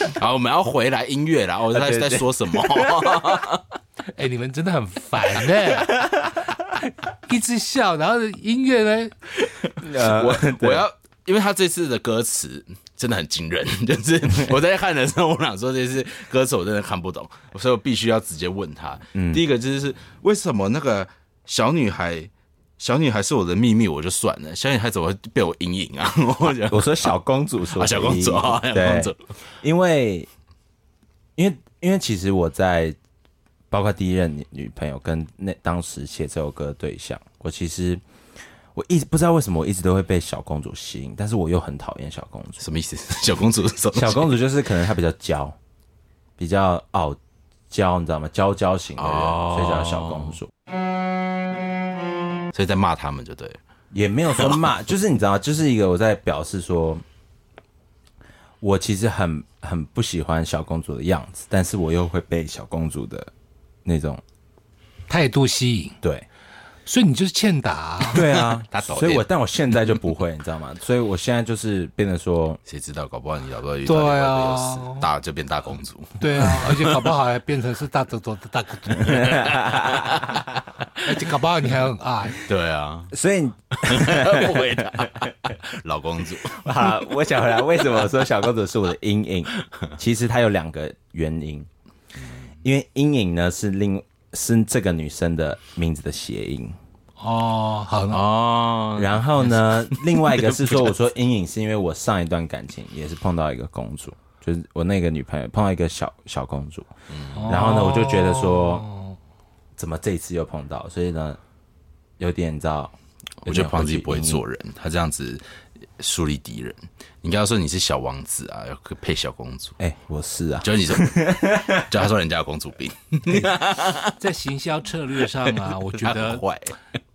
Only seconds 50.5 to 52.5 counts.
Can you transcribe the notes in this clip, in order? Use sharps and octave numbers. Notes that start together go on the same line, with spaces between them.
F#3
F#3
F3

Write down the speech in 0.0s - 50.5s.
好，我们要回来音乐了。我在在说什么？哎，你们真的很烦呢，一直笑，然后音乐呢？我我要，因为他这次的歌词真的很惊人，就是我在看的时候，我想说这次歌词我真的看不懂，所以我必须要直接问他。嗯，第一个就是为什么那个小女孩？小女孩是我的秘密，我就算了。小女孩怎么会被我阴影啊？我讲我说小公主说小公主啊，对，因为因为因为其实我在包括第一任女朋友跟那当时写这首歌的对象，我其实我一直不知道为什么我一直都会被小公主吸引，但是我又很讨厌小公主。什么意思？小公主小公主就是可能她比较娇，比较傲娇，你知道吗？娇娇型的人，所以叫小公主。